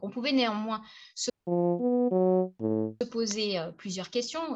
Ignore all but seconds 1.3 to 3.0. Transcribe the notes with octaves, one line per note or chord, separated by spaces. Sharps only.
F3
B3
F#3
A2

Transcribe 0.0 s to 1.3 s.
on pouvait néanmoins se